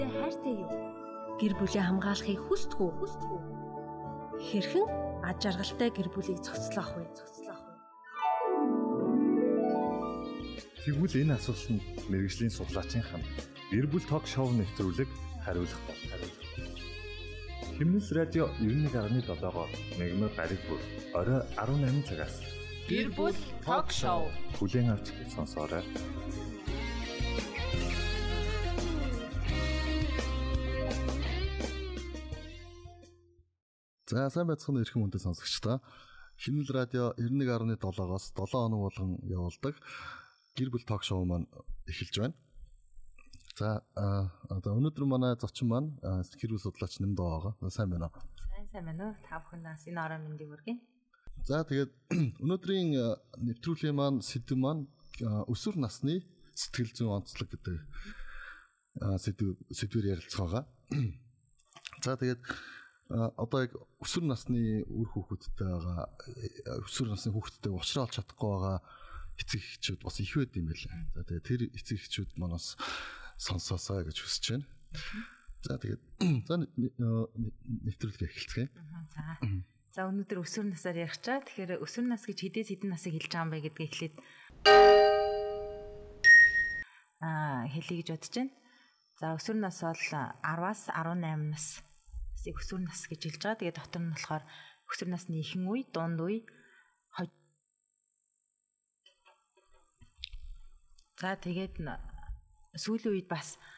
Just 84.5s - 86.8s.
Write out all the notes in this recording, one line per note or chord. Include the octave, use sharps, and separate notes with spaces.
G#4 D#5 G5 G6
A#6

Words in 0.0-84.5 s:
Хайртай юу? Гэр бүлээ хамгаалахыг хүсдэг үү? Хүсдэг үү? Хэрхэн аж аргалтай гэр бүлийг зохицлох вэ? Зохицлох вэ? Тэгвэл энэ асуултанд мэрэгжлийн судлаачийн хам гэр бүл ток шоу нэвтрүүлэг хариулах бол хариулах. Химнэс радио 91.7-оор мегмар гариг бүр орой 18 цагаас Гэр бүл ток шоу хүлээн авч сонсоорой. За сайн байцгаана эрхэм хүндэт сонсогчдоо. Хинэл радио 91.7-оос 7 хоног болгон явуулдаг гэр бүл ток шоу маань эхэлж байна. За одоо өнөөдөр манай зочин маань гэр бүл судлаач Нэмдөө байгаа. Сайн байна уу? Сайн сайн байна уу? Та бүхэндээс энэ орой мэндийг хүргэе. За тэгээд өнөөдрийн нэвтрүүлгийн маань сэдв маань өсвөр насны сэтгэл зүйн онцлог гэдэг сэдв сэдвээр ярилцах байгаа. За тэгээд одоо яг өсвөр насны үр хүүхэдтэй байгаа өсвөр насны хүүхэдтэй уулзраа олж чадахгүй байгаа эцэг эхчүүд бас их байд юм байлаа. За тэгээд тэр эцэг эхчүүд манаас сонсоосаа гэж хүсэж байна. За тэгээд за нэвтрүүлгээ эхэлцгээе. За. За өнөөдөр өсвөр насаар ярих чаа. Тэгэхээр өсвөр нас гэж хэдээс хэдэн насыг хэлж байгаа юм бэ гэдгийг эхлээд